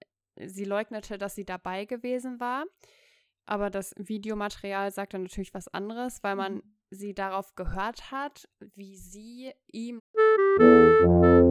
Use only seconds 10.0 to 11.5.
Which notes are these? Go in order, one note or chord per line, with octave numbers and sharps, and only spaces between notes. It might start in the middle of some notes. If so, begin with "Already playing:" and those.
A4
G4
E2 A4
F2
A4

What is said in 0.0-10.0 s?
sie leugnete, dass sie dabei gewesen war. Aber das Videomaterial sagte natürlich was anderes, weil man mhm. sie darauf gehört hat, wie sie ihm